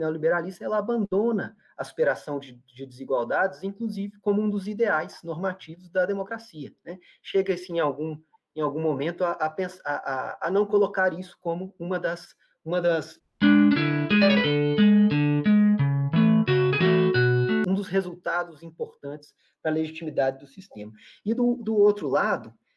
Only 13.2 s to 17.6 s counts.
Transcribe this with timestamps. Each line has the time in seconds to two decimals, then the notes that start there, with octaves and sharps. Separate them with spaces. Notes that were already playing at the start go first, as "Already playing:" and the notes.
13.42 G#3 D4
13.71 D4
13.76 D3 E4
14.10 G#3 G#4
14.22 D5
14.30 C#5
14.37 B4
14.44 D3 A4
14.78 G#3
15.11 D3
15.46 G#3
15.79 C#3
16.13 E3 A3
16.48 C#3 F#4
16.73 G#4
16.80 E3 A3 F#4
17.14 B2 F#4
17.49 A3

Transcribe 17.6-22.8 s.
um dos resultados importantes para a legitimidade do sistema. E do, do outro lado,